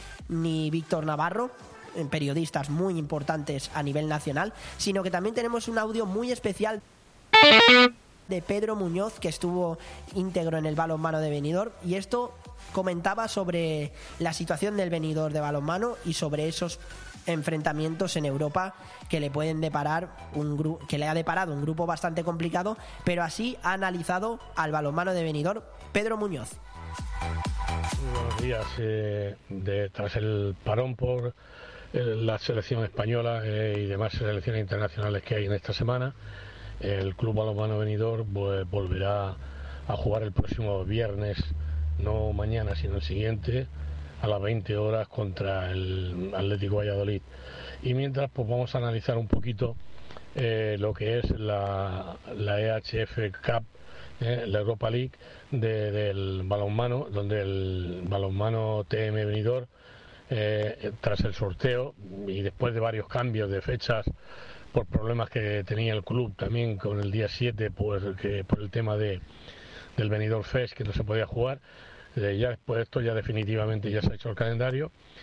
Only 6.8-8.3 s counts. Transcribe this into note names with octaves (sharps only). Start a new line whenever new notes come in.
A4
D4
A3
A#4
B3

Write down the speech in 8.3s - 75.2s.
de Pedro Muñoz, que estuvo íntegro en el balonmano de Benidorm, y esto comentaba sobre la situación del venidor de balonmano y sobre esos enfrentamientos en Europa que le pueden deparar un que le ha deparado un grupo bastante complicado, pero así ha analizado al balonmano de venidor Pedro Muñoz. buenos días. Eh, tras el parón por eh, la selección española eh, y demás selecciones internacionales que hay en esta semana, el Club Balonmano Venidor pues, volverá a jugar el próximo viernes no mañana, sino el siguiente, a las 20 horas contra el Atlético Valladolid. Y mientras, pues vamos a analizar un poquito eh, lo que es la, la EHF Cup, eh, la Europa League del balonmano, donde el balonmano TM Venidor, eh, tras el sorteo y después de varios cambios de fechas por problemas que tenía el club también con el día 7 pues, que, por el tema de, del Benidorm Fest que no se podía jugar. Ya después esto ya definitivamente ya se ha hecho el calendario.